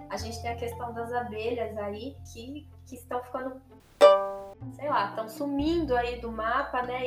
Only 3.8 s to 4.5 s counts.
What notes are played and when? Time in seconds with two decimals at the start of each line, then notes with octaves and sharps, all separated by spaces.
4.01 G3 D5